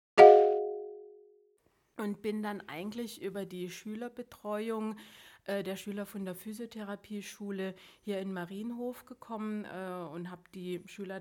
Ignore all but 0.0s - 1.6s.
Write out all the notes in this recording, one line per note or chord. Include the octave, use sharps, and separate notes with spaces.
F#4 G#4 D#5 F5 F#5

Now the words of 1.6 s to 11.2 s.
und bin dann eigentlich über die Schülerbetreuung äh, der Schüler von der Physiotherapieschule hier in Marienhof gekommen äh, und habe die Schüler